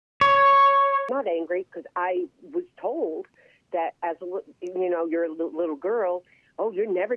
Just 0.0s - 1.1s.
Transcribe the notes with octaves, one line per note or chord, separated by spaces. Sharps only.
C#5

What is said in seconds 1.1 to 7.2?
not angry because I was told that as a you know you're a little girl oh, you're never